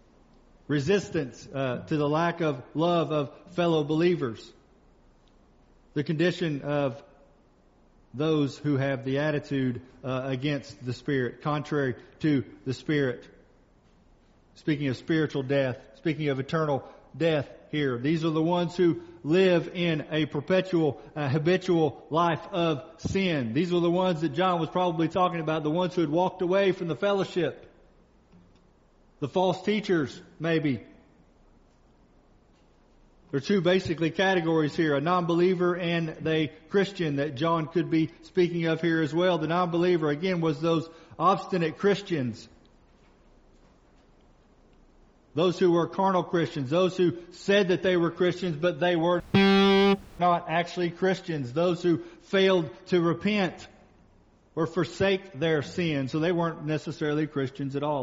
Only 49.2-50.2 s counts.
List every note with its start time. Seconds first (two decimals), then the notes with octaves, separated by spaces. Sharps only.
49.35 G3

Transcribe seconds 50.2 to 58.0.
not actually Christians, those who failed to repent or forsake their sin, so they weren't necessarily Christians at all.